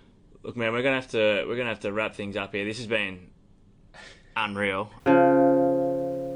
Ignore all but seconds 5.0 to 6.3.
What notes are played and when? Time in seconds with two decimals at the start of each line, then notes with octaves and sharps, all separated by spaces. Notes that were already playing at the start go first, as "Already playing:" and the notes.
5.06 C#3 F3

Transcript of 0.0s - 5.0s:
Look, man, we're gonna have to we're gonna have to wrap things up here. This has been unreal.